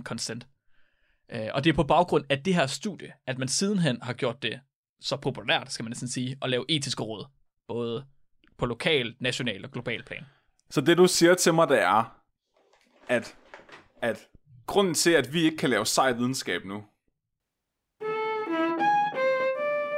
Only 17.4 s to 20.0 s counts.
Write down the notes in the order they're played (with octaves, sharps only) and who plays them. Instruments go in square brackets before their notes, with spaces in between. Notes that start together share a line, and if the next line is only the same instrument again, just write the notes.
[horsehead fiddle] A4
E4
G#5
C5
D5